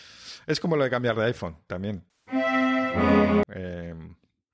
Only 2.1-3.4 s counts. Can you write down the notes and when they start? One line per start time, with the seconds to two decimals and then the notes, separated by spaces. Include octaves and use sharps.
2.29 C4 E5
2.96 F2 G#3 B3 C#4